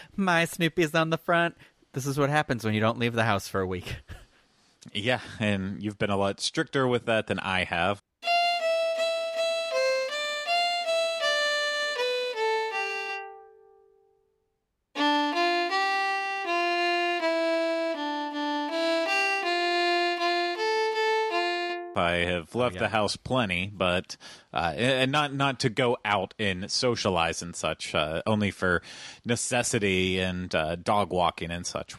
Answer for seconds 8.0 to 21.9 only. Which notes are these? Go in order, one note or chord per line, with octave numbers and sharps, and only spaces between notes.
F5
E5
E5
E5
C5
D5
F5
E5
D5
B4
A4
G4
D4
F4
G4
F4
E4
D4
D4
E4
G4
F4
F4
A4
A4
F4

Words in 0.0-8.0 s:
my Snoopy's on the front. This is what happens when you don't leave the house for a week. Yeah, and you've been a lot stricter with that than I have.